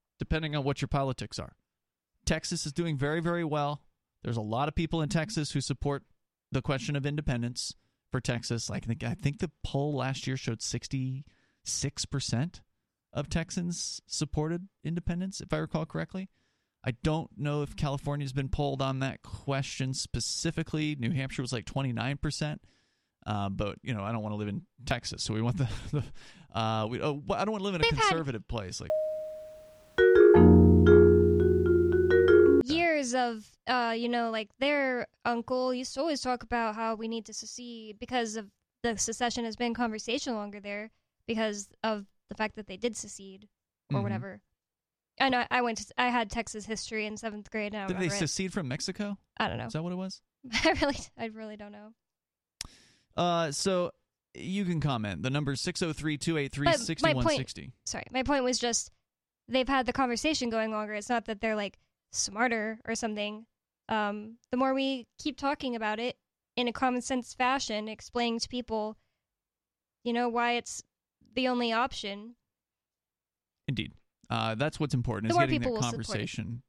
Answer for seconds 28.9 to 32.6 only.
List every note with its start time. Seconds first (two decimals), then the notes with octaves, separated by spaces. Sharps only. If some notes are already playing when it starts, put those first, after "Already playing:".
Already playing: D#5
29.98 F#4 A#4
30.15 F4 G#4
30.34 F2 F3 A#3 D#4
30.87 F4 G#4
31.40 F#4
31.66 F4
31.92 F#4
32.11 F#4 A#4
32.28 F4 G#4
32.46 C#4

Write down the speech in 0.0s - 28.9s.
depending on what your politics are. Texas is doing very, very well. There's a lot of people in Texas who support the question of independence for Texas. Like I think, I think the poll last year showed 66 percent of Texans supported independence, if I recall correctly. I don't know if California's been polled on that question specifically. New Hampshire was like 29%. Uh, but you know, I don't want to live in Texas, so we want the. the uh, we, oh, I don't want to live in a They've conservative place like